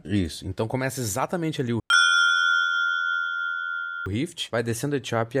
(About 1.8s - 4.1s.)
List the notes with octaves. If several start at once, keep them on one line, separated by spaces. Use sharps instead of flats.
F6 F#6